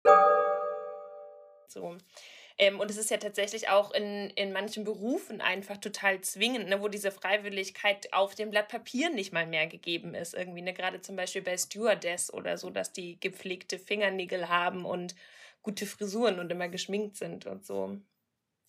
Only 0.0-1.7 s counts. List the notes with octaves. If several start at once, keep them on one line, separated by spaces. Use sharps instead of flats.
A4 B4 D5 G5 D6 D#6